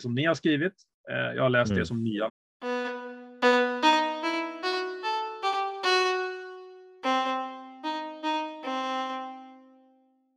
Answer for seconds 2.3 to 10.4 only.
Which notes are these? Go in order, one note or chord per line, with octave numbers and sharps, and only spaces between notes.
B3
B3
D#4
E4
F#4
A4
G4
F#4
C4
D#4
D#4
C4